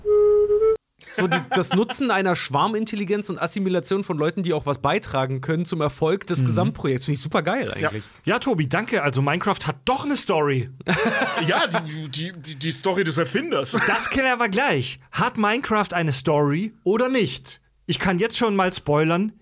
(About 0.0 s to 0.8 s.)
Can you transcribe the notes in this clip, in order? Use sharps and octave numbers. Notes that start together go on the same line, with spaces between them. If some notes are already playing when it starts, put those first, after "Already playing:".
G#4
G#4
A4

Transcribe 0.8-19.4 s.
So die, das Nutzen einer Schwarmintelligenz und Assimilation von Leuten, die auch was beitragen können zum Erfolg des Gesamtprojekts. Finde ich super geil eigentlich. Ja, Tobi, danke. Also Minecraft hat doch eine Story. ja, die, die, die, die Story des Erfinders. Das klären wir gleich. Hat Minecraft eine Story oder nicht? Ich kann jetzt schon mal spoilern.